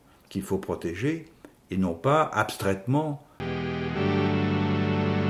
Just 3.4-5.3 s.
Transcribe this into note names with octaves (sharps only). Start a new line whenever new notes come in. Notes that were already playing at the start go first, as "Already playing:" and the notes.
Already playing: E2 B2 G#3 G4
G2 D3 F#3 A3 G4